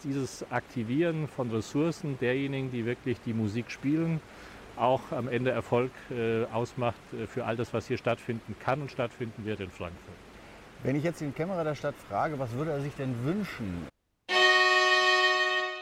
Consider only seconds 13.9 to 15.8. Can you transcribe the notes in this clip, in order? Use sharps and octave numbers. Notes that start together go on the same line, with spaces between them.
F#4 D#5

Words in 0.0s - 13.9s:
dieses Aktivieren von Ressourcen derjenigen, die wirklich die Musik spielen, auch am Ende Erfolg äh, ausmacht äh, für all das, was hier stattfinden kann und stattfinden wird in Frankfurt. Wenn ich jetzt den Kämmerer der Stadt frage, was würde er sich denn wünschen,